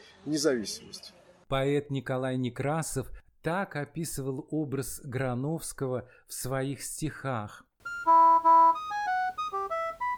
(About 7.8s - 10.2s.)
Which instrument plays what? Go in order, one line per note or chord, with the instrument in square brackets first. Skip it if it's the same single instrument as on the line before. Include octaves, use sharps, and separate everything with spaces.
[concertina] F6
E4
E4
D#6
G#5
F#5
D#6
G4
E5
B5